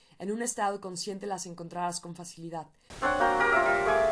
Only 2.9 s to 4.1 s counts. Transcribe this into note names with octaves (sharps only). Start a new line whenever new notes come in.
C4 D4 C#5 F#5
A#3 F#4 G5 A#5
G4 A#4 G#5
F4 E5
G3
A3 G#4 G#5 D6